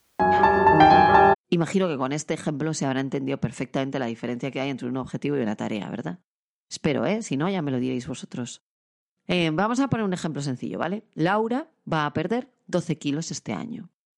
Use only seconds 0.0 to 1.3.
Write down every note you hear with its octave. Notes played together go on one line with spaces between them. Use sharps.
F#2 G#5
G3
A5
F#2
A5
D#3
G5
F#2 G#5
G3
A5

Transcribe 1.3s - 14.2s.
Imagino que con este ejemplo se habrá entendido perfectamente la diferencia que hay entre un objetivo y una tarea, ¿verdad? Espero, ¿eh? Si no, ya me lo diréis vosotros. Eh, vamos a poner un ejemplo sencillo, ¿vale? Laura va a perder 12 kilos este año.